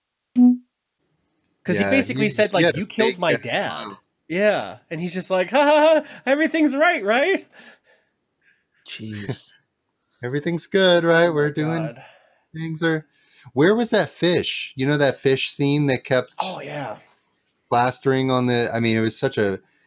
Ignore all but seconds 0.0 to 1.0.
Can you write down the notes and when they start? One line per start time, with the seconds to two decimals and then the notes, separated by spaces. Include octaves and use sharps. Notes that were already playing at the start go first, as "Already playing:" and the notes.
0.37 B3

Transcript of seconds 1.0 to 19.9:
Because Yeah, he basically he- said like you killed my ass dad. Yeah, and he's just like, ha, ha, ha everything's right, right? Jeez. Everything's good, right? Oh we're Oh doing God. things are. Where was that fish? You know that fish scene that kept Oh yeah. plastering on the. I mean, it was such a